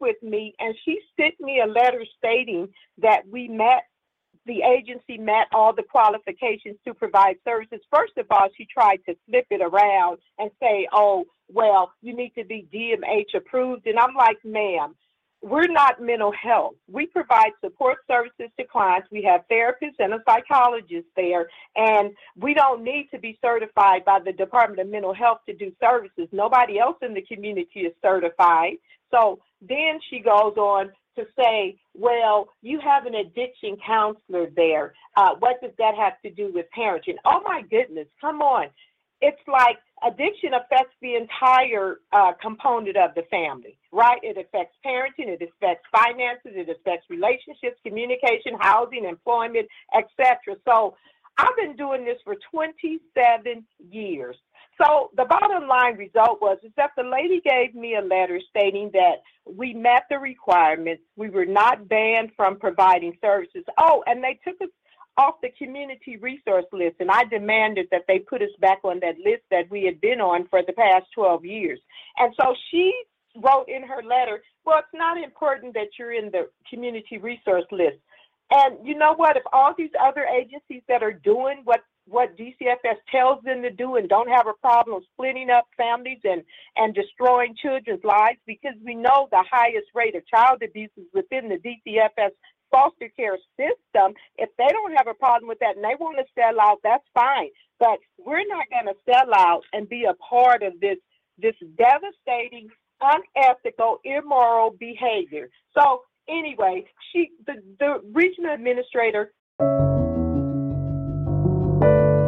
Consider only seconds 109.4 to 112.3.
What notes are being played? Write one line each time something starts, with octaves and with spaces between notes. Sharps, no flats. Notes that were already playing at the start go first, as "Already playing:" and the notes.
C#3 C#5 E5
F#1
E2
E2
C#3
C#3
F#1
F#1
G1
G1
F#3
G1
A3 B4 D5
G1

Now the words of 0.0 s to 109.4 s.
with me and she sent me a letter stating that we met the agency met all the qualifications to provide services. First of all, she tried to flip it around and say, oh, well, you need to be DMH approved. And I'm like, ma'am, we're not mental health. We provide support services to clients. We have therapists and a psychologist there, and we don't need to be certified by the Department of Mental Health to do services. Nobody else in the community is certified. So then she goes on to say, well, you have an addiction counselor there. Uh, what does that have to do with parenting? Oh my goodness, come on. It's like addiction affects the entire uh, component of the family, right? It affects parenting, it affects finances, it affects relationships, communication, housing, employment, etc. So I've been doing this for 27 years. So the bottom line result was is that the lady gave me a letter stating that we met the requirements, we were not banned from providing services. Oh, and they took us off the community resource list, and I demanded that they put us back on that list that we had been on for the past 12 years. And so she wrote in her letter, well, it's not important that you're in the community resource list. And you know what? If all these other agencies that are doing what what DCFS tells them to do and don't have a problem splitting up families and and destroying children's lives because we know the highest rate of child abuse is within the DCFS foster care system, if they don't have a problem with that and they want to sell out, that's fine. But we're not going to sell out and be a part of this this devastating, unethical, immoral behavior. So anyway, she the, the regional administrator